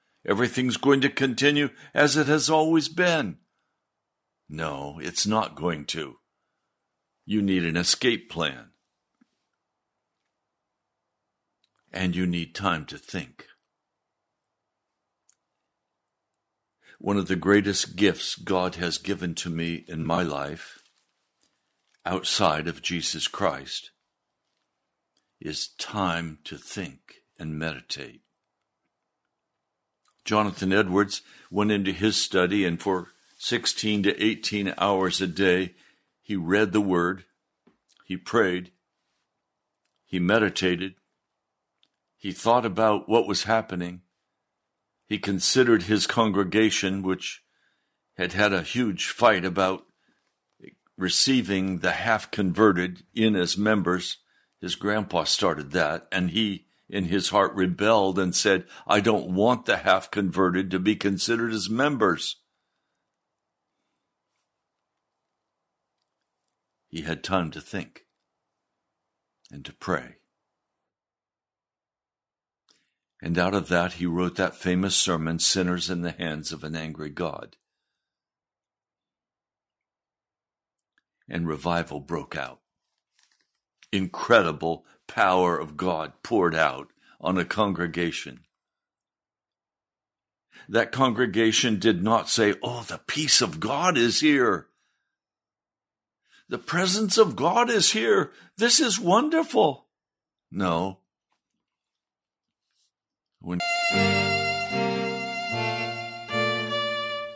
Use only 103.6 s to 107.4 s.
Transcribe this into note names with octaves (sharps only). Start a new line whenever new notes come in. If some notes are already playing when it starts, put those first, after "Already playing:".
Already playing: F5
G2 D3 G3 A#3
C3 G3 A#3 F5
A#2 A3
A#2 A3 D5
D5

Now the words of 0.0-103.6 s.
Everything's going to continue as it has always been. No, it's not going to. You need an escape plan. And you need time to think. One of the greatest gifts God has given to me in my life, outside of Jesus Christ, is time to think and meditate. Jonathan Edwards went into his study and for 16 to 18 hours a day, he read the word, he prayed, he meditated, he thought about what was happening, he considered his congregation, which had had a huge fight about receiving the half converted in as members. His grandpa started that, and he in his heart rebelled and said, I don't want the half converted to be considered as members. He had time to think and to pray. And out of that, he wrote that famous sermon, Sinners in the Hands of an Angry God. And revival broke out incredible power of God poured out on a congregation. That congregation did not say, Oh, the peace of God is here. The presence of God is here. This is wonderful. No. When